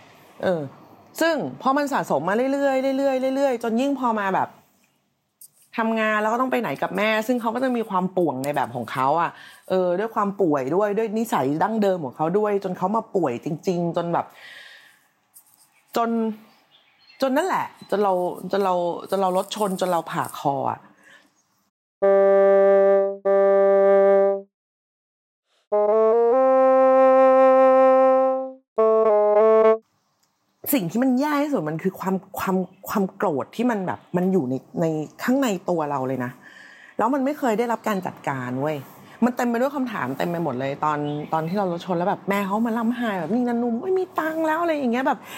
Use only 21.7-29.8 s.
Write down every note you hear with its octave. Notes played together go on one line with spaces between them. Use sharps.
G3
G3
G#3
G#3
A3
A#3
C4
A3
A3
G#3
G#3
A3
A3